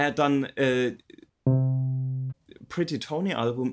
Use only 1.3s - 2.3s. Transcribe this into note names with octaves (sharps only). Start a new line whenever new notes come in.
C3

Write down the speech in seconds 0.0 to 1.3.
ja dann, äh,